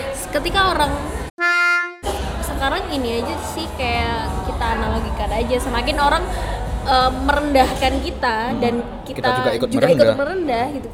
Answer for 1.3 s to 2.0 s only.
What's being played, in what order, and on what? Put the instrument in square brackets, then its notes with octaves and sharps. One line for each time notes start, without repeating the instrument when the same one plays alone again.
[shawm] F4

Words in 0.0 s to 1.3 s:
ketika orang